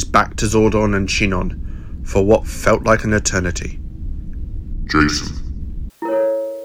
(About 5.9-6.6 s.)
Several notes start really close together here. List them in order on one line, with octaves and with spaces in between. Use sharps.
E4 A#4 C#5 A4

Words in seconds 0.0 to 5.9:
back to Zordon and Shinon, for what felt like an eternity. Jason,